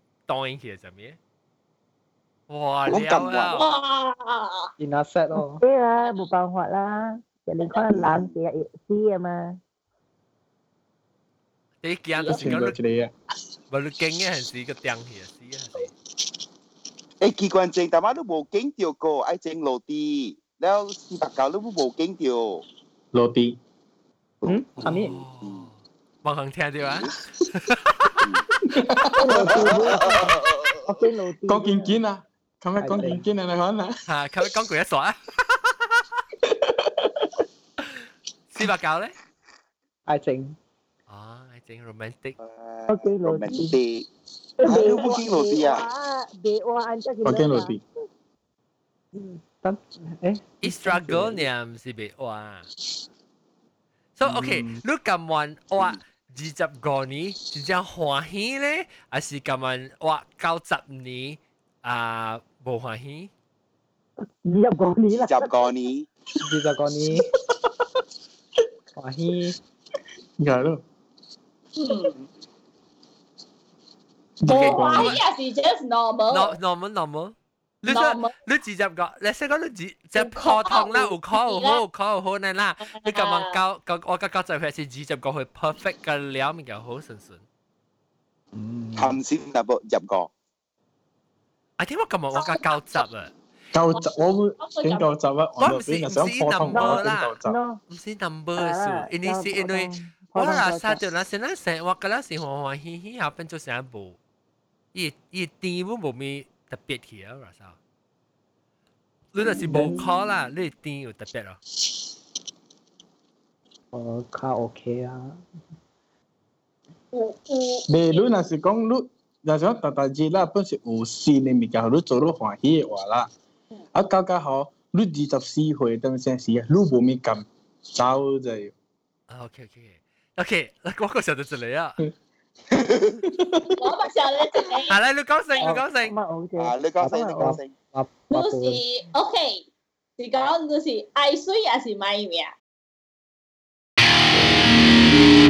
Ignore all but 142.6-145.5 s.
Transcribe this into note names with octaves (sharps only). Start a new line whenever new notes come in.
D#2 A#2
F#1
F2 A#3
D4 G#4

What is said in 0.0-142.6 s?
当应起系咩？哇！了啊！哇！in set 咯。对啊，冇办法啦，人哋可能冷嘅死啊嘛。你见就是讲你，唔系惊嘅系是个钉起死啊系。诶机关证，但系都冇经掉过，爱整落地，然后四百九都冇经掉。落地。嗯，啥物？望行听到啊？我经落地。讲见见啊！琴日讲见见啊，你讲啊？吓，琴日讲过一索啊！四百九咧？爱整。哦，爱整 romantic。我经落地。romantic。Ano mo king roti ah? Di wa anja kita. 我见落地。等诶。i struggle 呢，唔是别话。So OK，你咁晚话 二十个年，真正欢喜咧，还是咁晚话九十年啊冇欢喜？二十个年啦。二十个年。二十个年。欢喜。系咯。嗯。冇欢喜还是 just normal。normal normal。你说你自入个，你识讲你自只课堂啦，有考有好，有考有好呢啦。你咁样教教我个教就系是自入个去 perfect 嘅了面嘅好顺顺。嗯。含先入入个。啊，点解咁样我个教集啊？教集我会点教集啊？我唔是唔是 number 啦，唔是 number 数，因为是因为 我啦杀掉啦，先啦成我个啦是欢欢喜喜，后边做成部，伊伊点都冇咩。特别嘅啊，话sao？你就是冇考啦，你点有特别咯？我卡 OK 啊。你你若是讲你，若是讲大大只啦，本是有线嘅物件，你做到欢喜嘅话啦，啊搞搞好，你二十四岁等阵时，你冇咩咁走就。啊，OK OK OK，我个时候就出嚟啊。我不想咧就你。系啦，你讲声，你讲声。啊，你讲声，你讲声。你是 OK，是讲你是爱水还是买命？